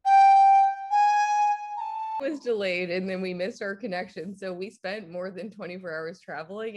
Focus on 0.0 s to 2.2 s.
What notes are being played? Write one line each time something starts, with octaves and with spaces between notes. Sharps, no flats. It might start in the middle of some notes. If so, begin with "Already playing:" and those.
G5
G#5
A#5
A5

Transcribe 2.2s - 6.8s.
was delayed and then we missed our connection. So we spent more than 24 hours traveling